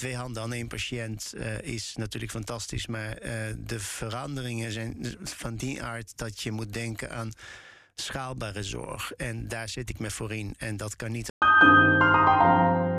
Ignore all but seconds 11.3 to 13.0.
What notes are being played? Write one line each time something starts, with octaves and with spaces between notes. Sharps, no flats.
D#6 G6
G2 D#3 C4 D#6 G6
C6 F6
A#5 D#6
G5 C6
G2 F3 C4 F5 A#5